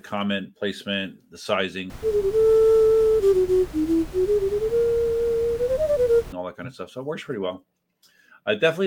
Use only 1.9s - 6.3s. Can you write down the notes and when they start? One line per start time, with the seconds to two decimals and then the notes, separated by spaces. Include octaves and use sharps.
2.03 A4
2.12 G#4
2.22 G4
2.32 A4
3.21 G4
3.34 F#4
3.48 F#4
3.74 D#4
3.87 E4
4.14 F#4
4.27 G#4
4.40 G4
4.50 G#4
4.60 A4
4.70 A#4
5.59 B4
5.69 C5
5.78 D#5
5.88 D5
5.98 B4
6.08 A#4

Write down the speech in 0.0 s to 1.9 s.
comment placement, the sizing,